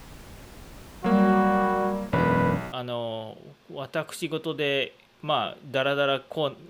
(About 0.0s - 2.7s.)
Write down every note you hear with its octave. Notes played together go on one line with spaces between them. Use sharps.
F#3 G3 A#3 F#4
E1 B1 F#2 B4